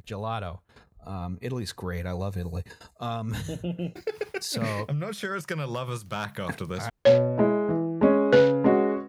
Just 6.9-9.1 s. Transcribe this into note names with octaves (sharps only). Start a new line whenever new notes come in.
B2 C#5
G#3 E4
E3
G#3 C#4
C#3 B4
G#3 C#4 F#4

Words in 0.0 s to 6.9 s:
Gelato. Um, Italy's great. I love Italy. Um, so I'm not sure it's gonna love us back after this one.